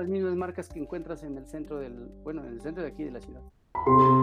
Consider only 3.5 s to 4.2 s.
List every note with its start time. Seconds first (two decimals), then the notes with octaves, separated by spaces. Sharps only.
3.75 B5
3.86 C3 C6